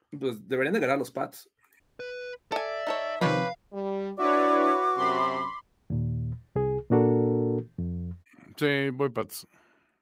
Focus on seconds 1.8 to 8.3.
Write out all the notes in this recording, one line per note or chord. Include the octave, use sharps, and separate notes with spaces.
B4
A4 D5 E5 G#5
D#4 A4 C#5
C3 D#3 F3 C#4 G4 B4 F5 B5
G3
D4 E4 F#4 B4 C#5 D5 D6
F#2 C3 B5 C6
D#2 A#2
C2 G#4
A#2 A#3 D4 F#4 A4 A#4
F2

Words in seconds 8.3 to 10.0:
Sí, voy Pats.